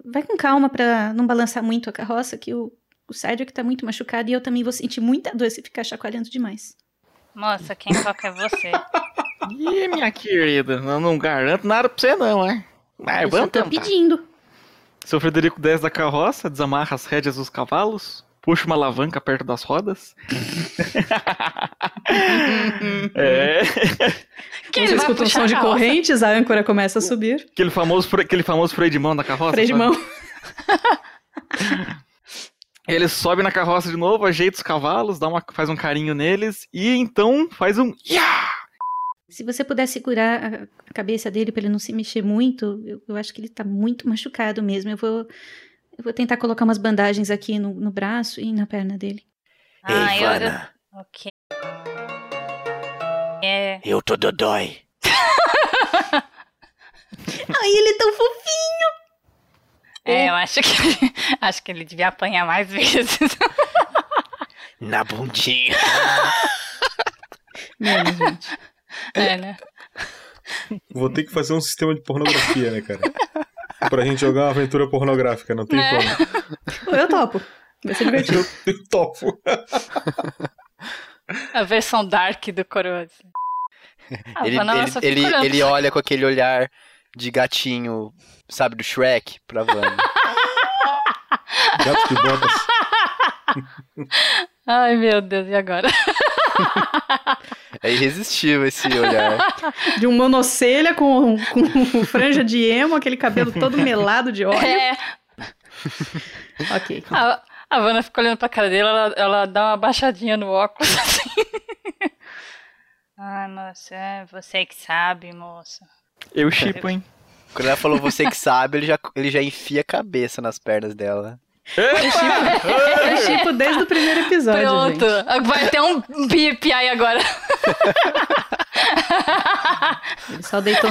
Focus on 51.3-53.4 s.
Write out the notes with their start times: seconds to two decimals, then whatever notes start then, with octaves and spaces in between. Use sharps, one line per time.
51.51 D5
51.62 E3 C#5
51.86 A#4
51.98 A#3
52.09 C#5
52.32 C#3 C#5
52.49 C#5
52.66 C#3 A#4
52.83 C#5
53.00 E3 E5